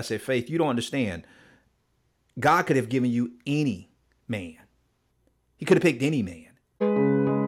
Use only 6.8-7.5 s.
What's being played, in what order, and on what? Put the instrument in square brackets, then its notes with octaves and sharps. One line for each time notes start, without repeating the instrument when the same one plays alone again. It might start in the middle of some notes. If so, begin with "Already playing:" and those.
Already playing: [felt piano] G#3 B4
C#3
G#3